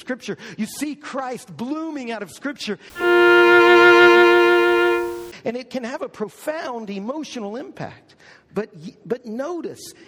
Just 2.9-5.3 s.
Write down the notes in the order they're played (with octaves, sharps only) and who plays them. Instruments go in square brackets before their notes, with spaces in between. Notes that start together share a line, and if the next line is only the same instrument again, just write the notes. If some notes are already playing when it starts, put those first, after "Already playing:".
[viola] F4 A#4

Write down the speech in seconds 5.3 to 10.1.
and it can have a profound emotional impact. But, but notice,